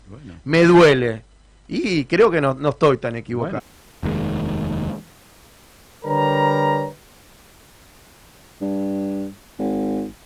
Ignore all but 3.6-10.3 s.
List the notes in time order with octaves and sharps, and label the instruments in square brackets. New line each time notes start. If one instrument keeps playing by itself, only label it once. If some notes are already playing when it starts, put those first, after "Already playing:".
[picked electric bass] F1 D#2 D#3 G#3
[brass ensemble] D3 G3 A#4 B4 C#5 A#5
[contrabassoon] G2
G#1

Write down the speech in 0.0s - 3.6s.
Bueno. Me duele. Y creo que no, no estoy tan equivocado.